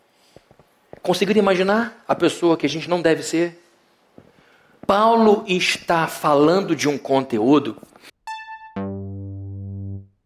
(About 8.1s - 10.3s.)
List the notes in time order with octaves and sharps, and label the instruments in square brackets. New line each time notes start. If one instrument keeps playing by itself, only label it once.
[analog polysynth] A5
G2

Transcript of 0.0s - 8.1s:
Conseguiram imaginar a pessoa que a gente não deve ser? Paulo está falando de um conteúdo